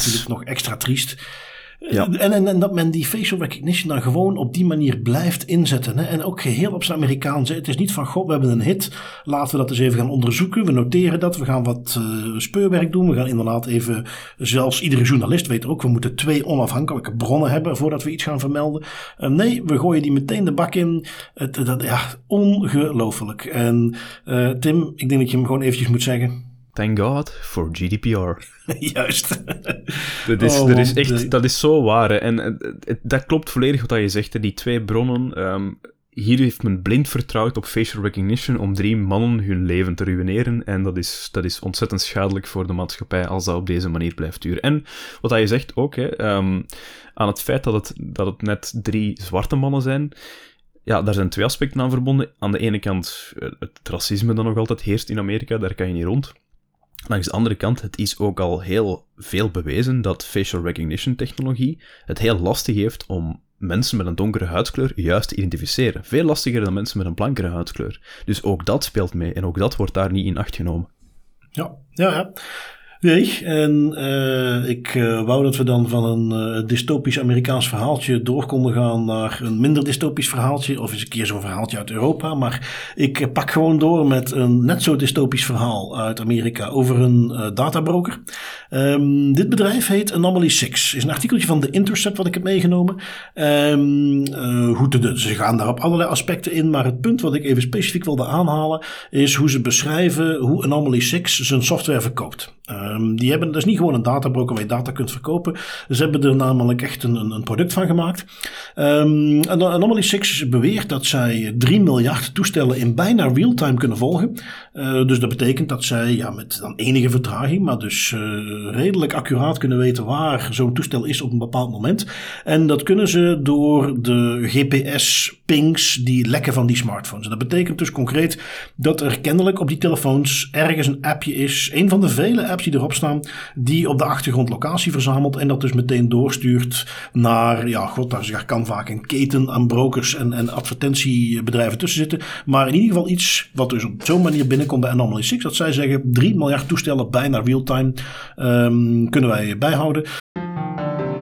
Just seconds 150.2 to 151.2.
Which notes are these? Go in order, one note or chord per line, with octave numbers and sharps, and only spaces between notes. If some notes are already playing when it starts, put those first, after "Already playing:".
F3
D#3
D3
C3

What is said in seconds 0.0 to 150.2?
het natuurlijk nog extra triest. Ja. En, en, en, dat men die facial recognition dan gewoon op die manier blijft inzetten. Hè? En ook geheel op zijn Amerikaans. Het is niet van, god, we hebben een hit. Laten we dat eens even gaan onderzoeken. We noteren dat. We gaan wat uh, speurwerk doen. We gaan inderdaad even, zelfs iedere journalist weet ook, we moeten twee onafhankelijke bronnen hebben voordat we iets gaan vermelden. Uh, nee, we gooien die meteen de bak in. Het, dat, ja, ongelooflijk. En uh, Tim, ik denk dat je hem gewoon eventjes moet zeggen. Thank God for GDPR. Juist. dat, is, oh, dat, is echt, dat is zo waar. Hè. En het, dat klopt volledig wat je zegt. Hè. Die twee bronnen. Um, hier heeft men blind vertrouwd op facial recognition om drie mannen hun leven te ruïneren. En dat is, dat is ontzettend schadelijk voor de maatschappij als dat op deze manier blijft duren. En wat je zegt ook, hè, um, aan het feit dat het, dat het net drie zwarte mannen zijn. Ja, daar zijn twee aspecten aan verbonden. Aan de ene kant het racisme dat nog altijd heerst in Amerika, daar kan je niet rond. Langs de andere kant, het is ook al heel veel bewezen dat facial recognition technologie het heel lastig heeft om mensen met een donkere huidskleur juist te identificeren. Veel lastiger dan mensen met een blankere huidskleur. Dus ook dat speelt mee en ook dat wordt daar niet in acht genomen. Ja, ja, ja. Nee, en uh, ik uh, wou dat we dan van een uh, dystopisch Amerikaans verhaaltje door konden gaan naar een minder dystopisch verhaaltje. Of eens een keer zo'n verhaaltje uit Europa. Maar ik pak gewoon door met een net zo dystopisch verhaal uit Amerika over een databroker. Um, dit bedrijf heet Anomaly 6. Is een artikeltje van The Intercept wat ik heb meegenomen. Um, hoe te, ze gaan daar op allerlei aspecten in. Maar het punt wat ik even specifiek wilde aanhalen is hoe ze beschrijven hoe Anomaly 6 zijn software verkoopt. Um, die hebben dus niet gewoon een databroker waar je data kunt verkopen. Ze hebben er namelijk echt een, een product van gemaakt. Um, Anomaly 6 beweert dat zij 3 miljard toestellen in bijna real-time kunnen volgen. Uh, dus dat betekent dat zij ja, met dan enige vertraging, maar dus uh, redelijk accuraat kunnen weten waar zo'n toestel is op een bepaald moment. En dat kunnen ze door de GPS-pings die lekken van die smartphones. En dat betekent dus concreet dat er kennelijk op die telefoons ergens een appje is. Een van de vele apps die erop staan, die op de achtergrond locatie verzamelt en dat dus meteen doorstuurt naar, ja, god, daar kan vaak een keten aan brokers en, en advertentiebedrijven tussen zitten. Maar in ieder geval iets wat dus op zo'n manier binnenkomt bij Anomaly 6, dat zij zeggen 3 miljard toestellen bijna real-time um, kunnen wij bijhouden.